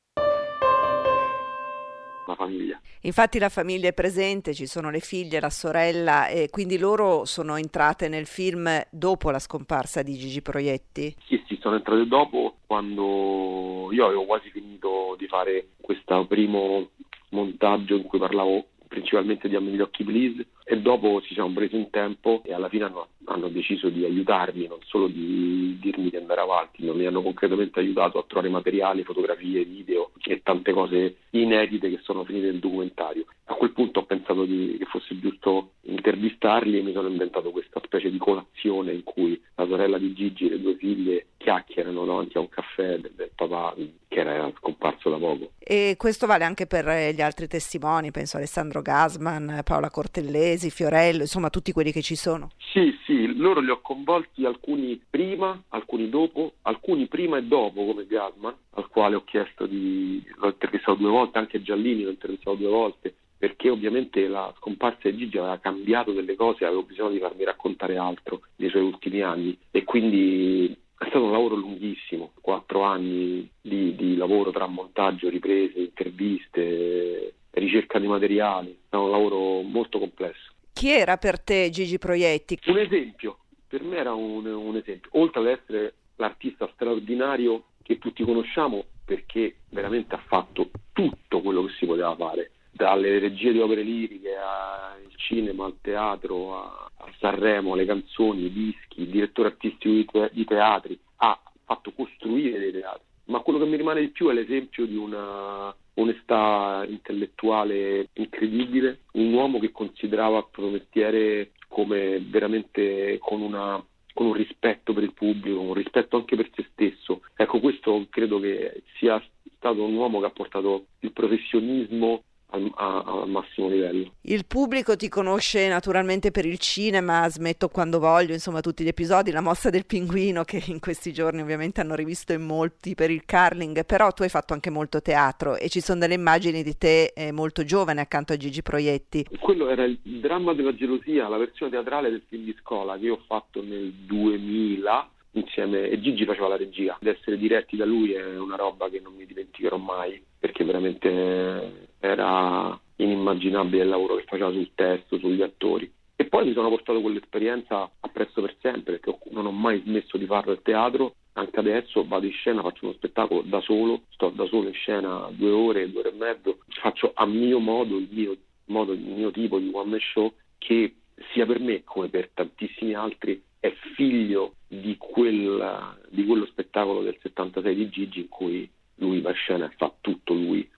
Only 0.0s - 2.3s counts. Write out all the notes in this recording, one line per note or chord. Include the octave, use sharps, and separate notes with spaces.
D5
C5
D5
C5